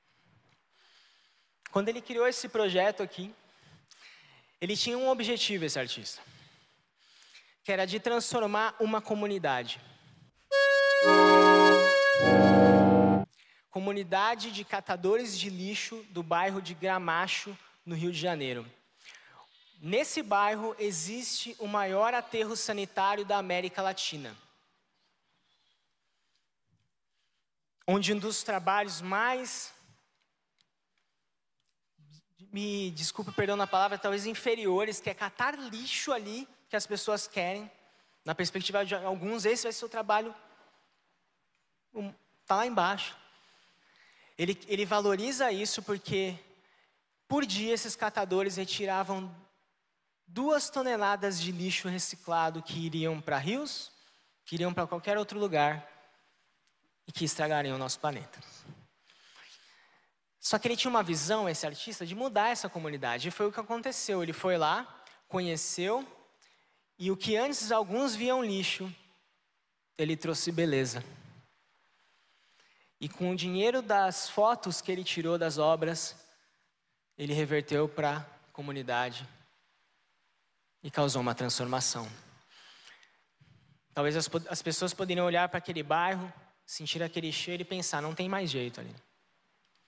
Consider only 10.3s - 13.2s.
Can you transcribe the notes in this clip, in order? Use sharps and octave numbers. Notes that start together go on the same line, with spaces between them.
C#5
F#3 D#4 G#4
G2 B2 D#3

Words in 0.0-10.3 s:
Quando ele criou esse projeto aqui, ele tinha um objetivo, esse artista, que era de transformar uma comunidade